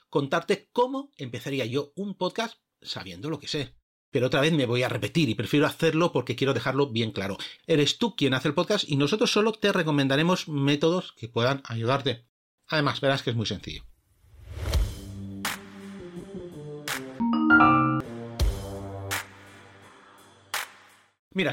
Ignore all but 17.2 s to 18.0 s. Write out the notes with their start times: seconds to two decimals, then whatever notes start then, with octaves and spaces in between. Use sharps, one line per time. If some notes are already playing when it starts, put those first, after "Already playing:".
Already playing: A#3
17.33 D#4
17.50 F6
17.60 C3 D6 E6